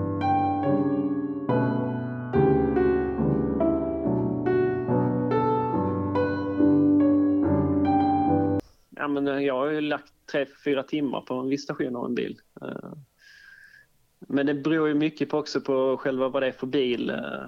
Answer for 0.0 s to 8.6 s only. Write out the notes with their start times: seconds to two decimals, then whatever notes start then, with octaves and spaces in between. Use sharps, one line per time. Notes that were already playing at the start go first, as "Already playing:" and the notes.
Already playing: G2 E3 B3
0.21 G5
0.63 C#3 G3 D4 C#5
1.49 B2 A3 C#4 B4
2.33 D2 C#3 E3 G4
2.76 F#4
3.18 D2 C#3 E3 G3 B3
3.60 E4
4.03 B2 F#3 A3 D4
4.46 F#4
4.88 B2 F#3 B3 D4
5.31 A4
5.73 G2 F#3 B3
6.15 B4
6.57 G2 D3 G3 B3 D4
7.00 C#5
7.43 F#2 D3 G3 D4
7.85 G5
8.00 G5
8.27 G2 E3 B3 D4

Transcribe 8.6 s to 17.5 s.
ja, men jag har ju lagt tre, fyra timmar på en visitation av en bil. Ehm, men det beror ju mycket på också på själva vad det är för bil, eh,